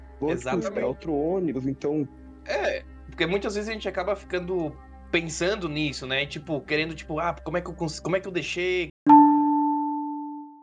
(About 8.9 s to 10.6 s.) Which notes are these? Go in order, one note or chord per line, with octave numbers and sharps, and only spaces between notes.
D4 A5